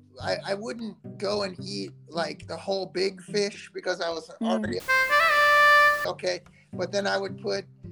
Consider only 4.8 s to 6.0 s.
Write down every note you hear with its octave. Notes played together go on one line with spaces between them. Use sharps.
C5
D5
E5
D5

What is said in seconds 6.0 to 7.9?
okay. But then I would put